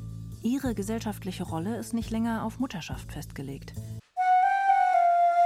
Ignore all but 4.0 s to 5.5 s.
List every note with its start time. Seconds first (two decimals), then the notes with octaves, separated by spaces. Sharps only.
4.18 F#5
4.43 G5
4.69 F#5
4.94 F5